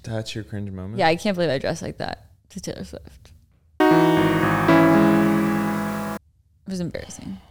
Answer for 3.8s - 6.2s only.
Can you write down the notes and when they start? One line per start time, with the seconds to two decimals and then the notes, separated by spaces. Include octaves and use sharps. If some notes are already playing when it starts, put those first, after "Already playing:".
Already playing: D#4 F#4
3.91 E3
4.17 G#1
4.43 G#1
4.68 E3 C#4 E4
4.95 G#3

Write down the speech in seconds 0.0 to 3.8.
That's your cringe moment. Yeah, I can't believe I dressed like that to Taylor Swift.